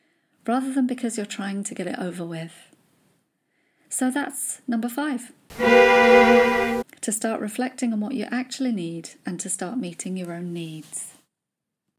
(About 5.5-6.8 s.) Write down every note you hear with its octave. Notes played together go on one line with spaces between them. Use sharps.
A#3 G4 B4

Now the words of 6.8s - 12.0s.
to start reflecting on what you actually need and to start meeting your own needs.